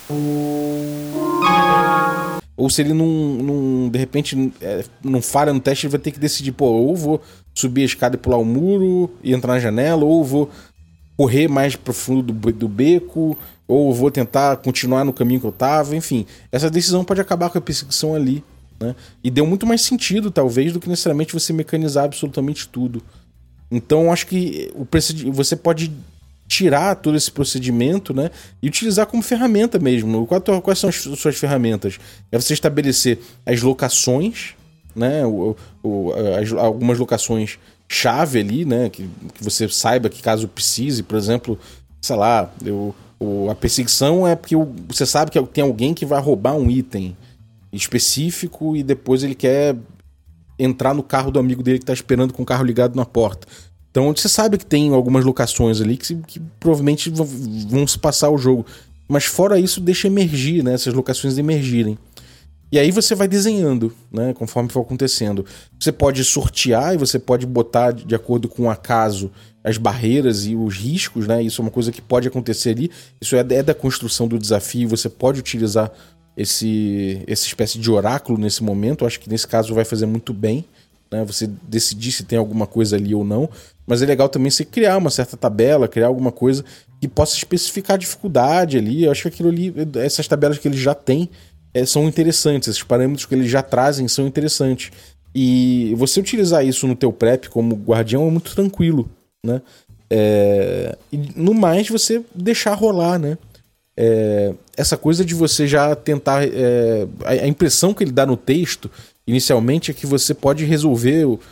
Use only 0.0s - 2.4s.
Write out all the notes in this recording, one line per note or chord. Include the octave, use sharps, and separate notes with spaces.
D3
D#4 F4
F3 F#3 G#5 C#6 D#6
D#3 A#4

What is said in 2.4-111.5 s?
ou se ele não, não de repente, é, não falha no teste, ele vai ter que decidir, pô, ou vou subir a escada e pular o muro e entrar na janela, ou vou correr mais pro fundo do, do beco, ou vou tentar continuar no caminho que eu tava, enfim. Essa decisão pode acabar com a perseguição ali, né? E deu muito mais sentido, talvez, do que necessariamente você mecanizar absolutamente tudo. Então, acho que o você pode tirar todo esse procedimento, né? E utilizar como ferramenta mesmo. Quais são as suas ferramentas? É você estabelecer as locações, né? O, o, as, algumas locações chave ali, né? Que, que você saiba que caso precise, por exemplo, sei lá, eu, o, a perseguição é porque você sabe que tem alguém que vai roubar um item específico e depois ele quer entrar no carro do amigo dele que está esperando com o carro ligado na porta. Então você sabe que tem algumas locações ali que, que provavelmente vão, vão, se passar o jogo. Mas fora isso, deixa emergir, né? Essas locações emergirem. E aí você vai desenhando, né? Conforme for acontecendo. Você pode sortear e você pode botar de acordo com o acaso as barreiras e os riscos, né? Isso é uma coisa que pode acontecer ali. Isso é, é da construção do desafio. Você pode utilizar esse, essa espécie de oráculo nesse momento. Eu acho que nesse caso vai fazer muito bem. Né? Você decidir se tem alguma coisa ali ou não. Mas é legal também você criar uma certa tabela, criar alguma coisa que possa especificar a dificuldade ali. Eu acho que aquilo ali, essas tabelas que ele já tem, é, são interessantes. Esses parâmetros que eles já trazem são interessantes. E você utilizar isso no teu prep como guardião é muito tranquilo, né? É, e no mais você deixar rolar, né? É, essa coisa de você já tentar. É, a, impressão que ele dá no texto, inicialmente, é que você pode resolver